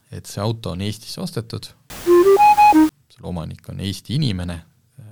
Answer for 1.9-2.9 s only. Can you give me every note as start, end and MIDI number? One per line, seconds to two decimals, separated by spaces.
2.07 2.24 65
2.24 2.35 67
2.38 2.52 80
2.57 2.71 80
2.74 2.82 63